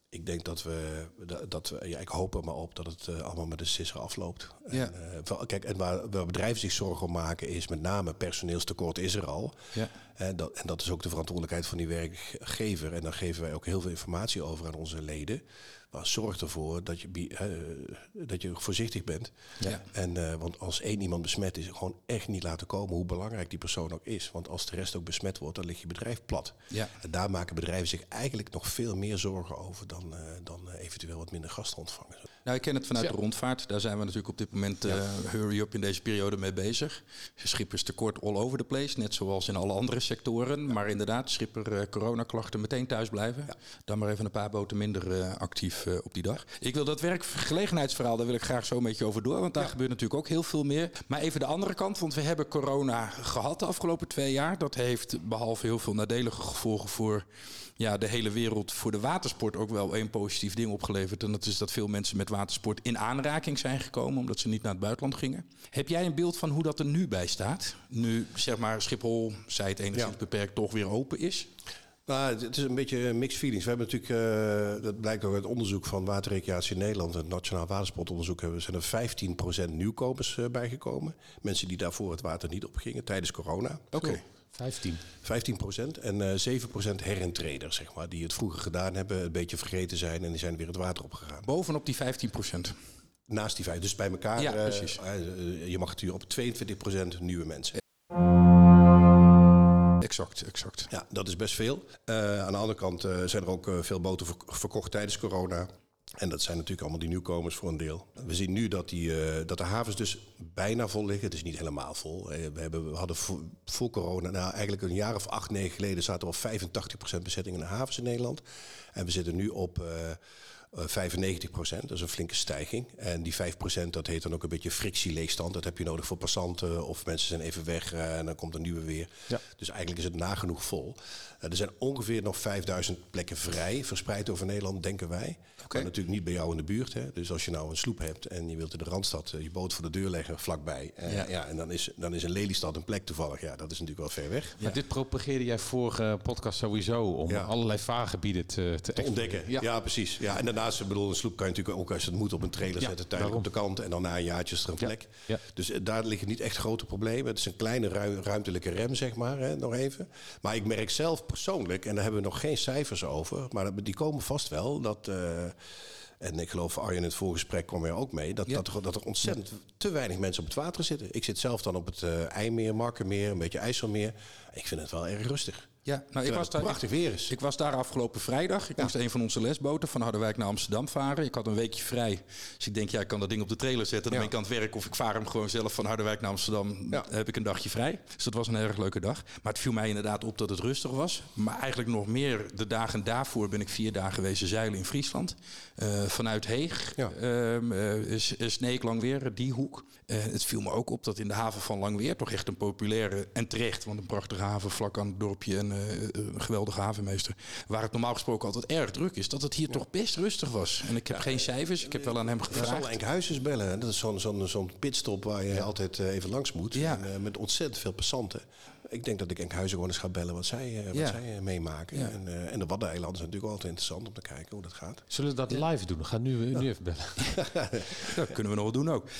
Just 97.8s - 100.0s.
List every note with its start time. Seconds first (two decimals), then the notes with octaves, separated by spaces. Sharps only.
98.12 F2 F3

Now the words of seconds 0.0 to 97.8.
Ik denk dat we, dat we ja, ik hoop er maar op dat het uh, allemaal met de sisser afloopt. Ja. En, uh, kijk, en waar, waar bedrijven zich zorgen om maken is met name personeelstekort is er al. Ja. En, dat, en dat is ook de verantwoordelijkheid van die werkgever. En daar geven wij ook heel veel informatie over aan onze leden. Maar zorg ervoor dat je, uh, dat je voorzichtig bent. Ja. En, uh, want als één iemand besmet is, gewoon echt niet laten komen hoe belangrijk die persoon ook is. Want als de rest ook besmet wordt, dan ligt je bedrijf plat. Ja. En daar maken bedrijven zich eigenlijk nog veel meer zorgen over dan dan, uh, dan eventueel wat minder gasten ontvangen. Nou, ik ken het vanuit de rondvaart. Daar zijn we natuurlijk op dit moment uh, hurry up in deze periode mee bezig. Schipperstekort all over the place, net zoals in alle andere sectoren. Maar inderdaad, schipper coronaklachten meteen thuis blijven. Dan maar even een paar boten minder actief op die dag. Ik wil dat werkgelegenheidsverhaal, daar wil ik graag zo met je over door. Want daar gebeurt natuurlijk ook heel veel meer. Maar even de andere kant, want we hebben corona gehad de afgelopen twee jaar. Dat heeft behalve heel veel nadelige gevolgen voor ja, de hele wereld, voor de watersport ook wel één positief ding opgeleverd. En dat is dat veel mensen met watersport in aanraking zijn gekomen, omdat ze niet naar het buitenland gingen. Heb jij een beeld van hoe dat er nu bij staat? Nu, zeg maar, Schiphol, zij het enigszins beperkt, toch weer open is? Nou, het is een beetje mixed feelings. We hebben natuurlijk, uh, dat blijkt ook uit onderzoek van Waterrecreatie in Nederland, het Nationaal Watersportonderzoek, hebben, zijn er 15% nieuwkomers uh, bijgekomen. Mensen die daarvoor het water niet opgingen tijdens corona. Oké. 15. 15 procent en uh, 7 procent herentreders, zeg maar, die het vroeger gedaan hebben, een beetje vergeten zijn en die zijn weer het water opgegaan. Bovenop die 15 procent? Naast die vijf. Dus bij elkaar. Ja, precies. Uh, je mag het op 22% nieuwe mensen.